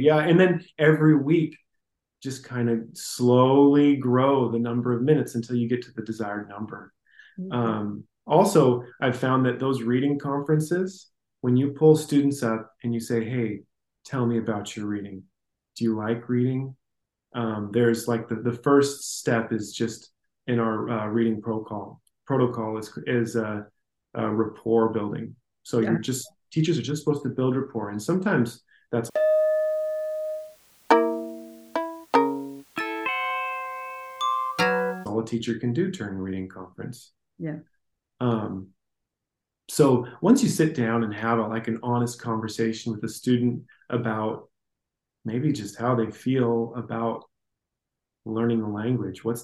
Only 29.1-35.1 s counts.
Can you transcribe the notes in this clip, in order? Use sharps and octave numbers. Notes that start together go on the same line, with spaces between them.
D#5
A#3 E4 A#4
E4
C#3 A#4
E4 A4 E6 A6 D#7
C5 F#5
C6 D6
F#3 B4 A#5 F6 G#6 E7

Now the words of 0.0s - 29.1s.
Yeah and then every week just kind of slowly grow the number of minutes until you get to the desired number. Mm-hmm. um, also i've found that those reading conferences when you pull students up and you say hey tell me about your reading. Do you like reading um, there's like the, the first step is just in our uh, reading protocol. Protocol is is uh, uh, rapport building. So yeah. you're just teachers are just supposed to build rapport. And sometimes that's